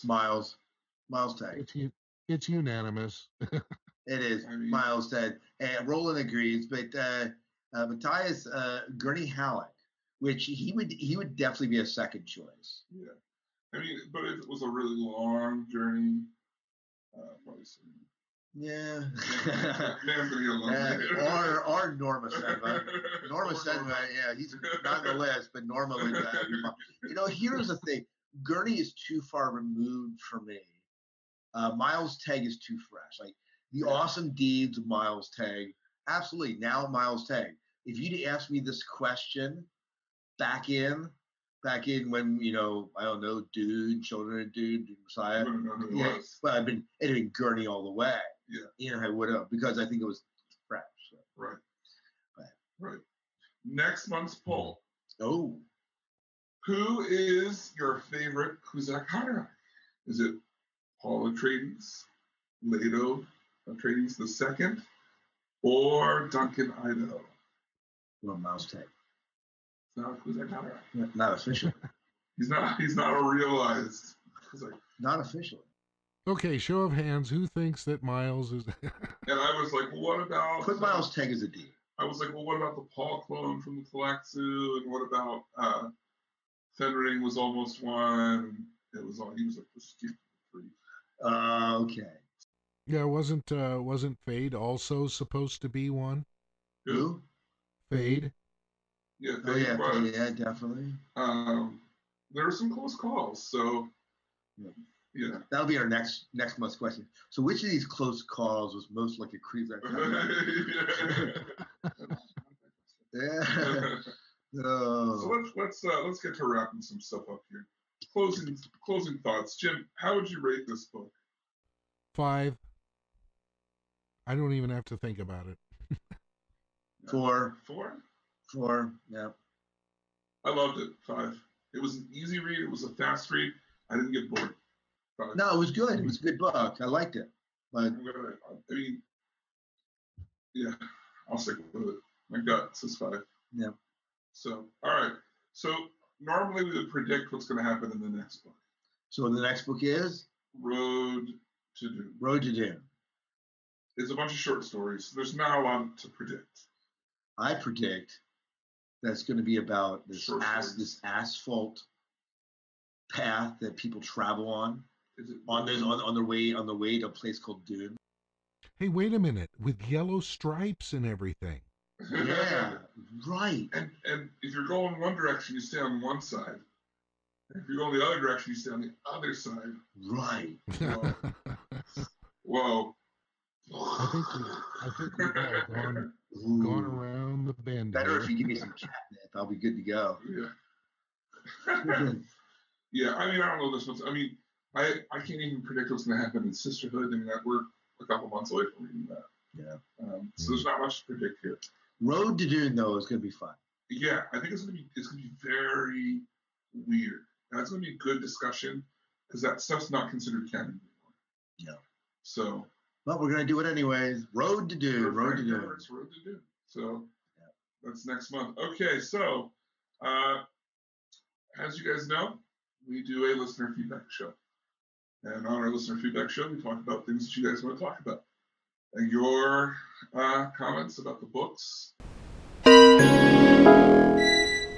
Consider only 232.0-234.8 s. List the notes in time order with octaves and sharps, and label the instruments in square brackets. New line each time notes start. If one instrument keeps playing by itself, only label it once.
[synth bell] C4 A#4 [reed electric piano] D#5 [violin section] B5
[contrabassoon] E1 [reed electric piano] C#3 [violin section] C#4 [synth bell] G#6
[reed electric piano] E4 G#4 F5
[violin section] B6